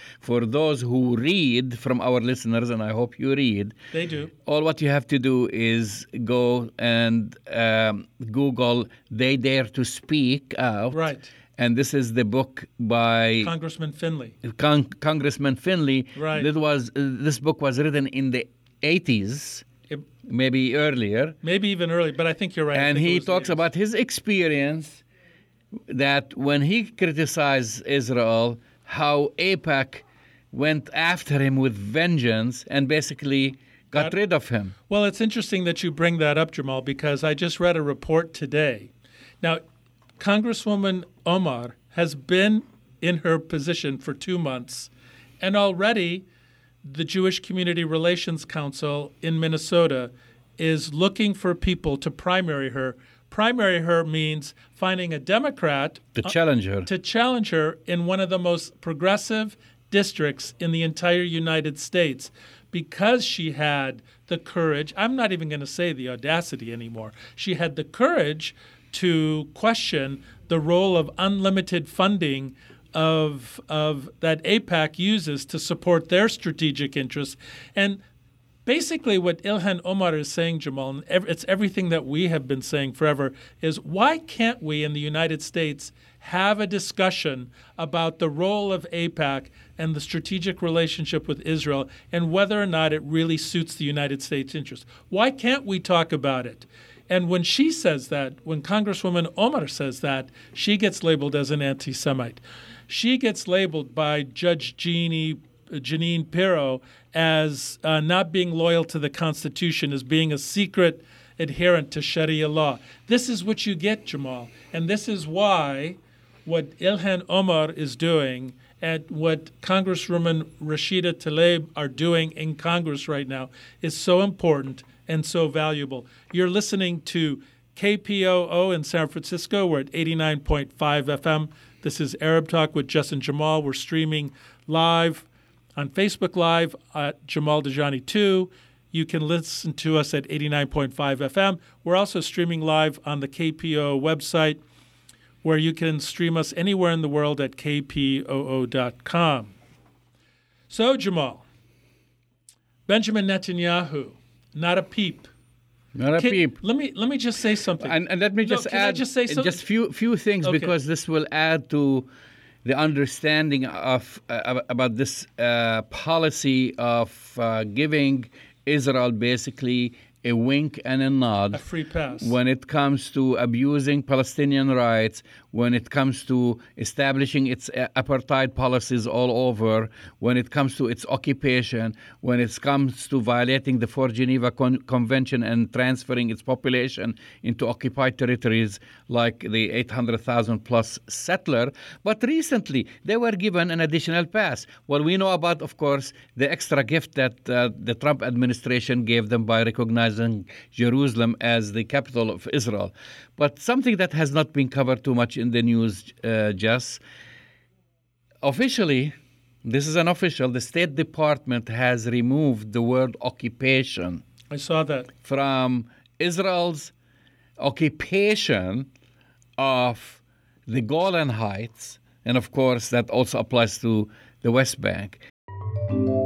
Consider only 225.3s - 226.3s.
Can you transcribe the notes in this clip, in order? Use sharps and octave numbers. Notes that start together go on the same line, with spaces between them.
G2
A2
D5
G#3 C4 D4 G4
C5 E5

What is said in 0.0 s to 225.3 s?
for those who read from our listeners, and I hope you read, They do. all what you have to do is go and um, Google "They Dare to Speak Out." Right. And this is the book by Congressman Findley. Con- Congressman Findley. Right. This was uh, this book was written in the 80s, It- maybe earlier, maybe even early, but I think you're right. And he talks about his experience that when he criticized Israel, how AIPAC went after him with vengeance and basically got Got- rid of him. Well, it's interesting that you bring that up, Jamal, because I just read a report today. Now, Congresswoman Omar has been in her position for two months, and already the Jewish Community Relations Council in Minnesota is looking for people to primary her. Primary her means finding a Democrat To uh, challenge her. to challenge her in one of the most progressive districts in the entire United States because she had the courage. I'm not even going to say the audacity anymore. She had the courage to question the role of unlimited funding of of that AIPAC uses to support their strategic interests and basically what Ilhan Omar is saying, Jamal, and it's everything that we have been saying forever, is why can't we in the United States have a discussion about the role of AIPAC and the strategic relationship with Israel and whether or not it really suits the United States interest? Why can't we talk about it? And when she says that, when Congresswoman Omar says that, she gets labeled as an anti Semite. She gets labeled by Judge Jeannie Jeanine Pirro as uh, not being loyal to the Constitution, as being a secret adherent to Sharia law. This is what you get, Jamal. And this is why what Ilhan Omar is doing and what Congresswoman Rashida Tlaib are doing in Congress right now is so important and so valuable. You're listening to KPOO in San Francisco. We're at 89.5 FM. This is Arab Talk with Justin Jamal. We're streaming live on Facebook Live at Jamal Dajani 2. You can listen to us at 89.5 FM. We're also streaming live on the KPOO website, where you can stream us anywhere in the world at kpoo.com. So, Jamal, Benjamin Netanyahu, not a peep. Not a Can- peep. Let me let me just say something. And, and let me No, just I add just say something? just few few things Okay. because this will add to the understanding of uh, about this uh, policy of uh, giving Israel basically a wink and a nod a free pass. when it comes to abusing Palestinian rights, when it comes to establishing its uh, apartheid policies all over, when it comes to its occupation, when it comes to violating the Fourth Geneva Con- Convention and transferring its population into occupied territories like the 800,000 plus settler. But recently, they were given an additional pass. Well, we know about, of course, the extra gift that uh, the Trump administration gave them by recognizing Jerusalem as the capital of Israel. But something that has not been covered too much in the news, uh, Jess, officially, this is an official, the State Department has removed the word occupation I saw that. from Israel's occupation of the Golan Heights, and of course that also applies to the West Bank,